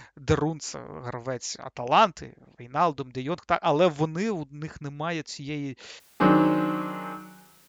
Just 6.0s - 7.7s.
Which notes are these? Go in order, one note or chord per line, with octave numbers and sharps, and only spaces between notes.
D#3 F#3 C4 D4 G#4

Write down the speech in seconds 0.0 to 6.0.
Дерун це гравець Аталанти, Вейналдом, Де Йонг, так, але вони у них немає цієї